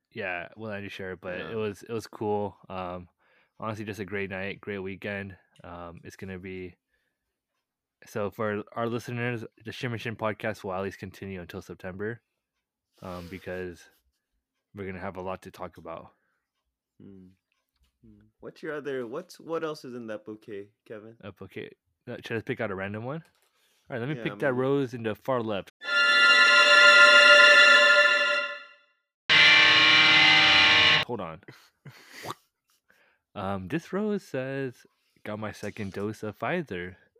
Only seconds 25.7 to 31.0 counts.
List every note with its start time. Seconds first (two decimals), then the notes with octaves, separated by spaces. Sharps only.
25.88 D5 C6 E6 F6 A6 B6
29.30 D#3 D4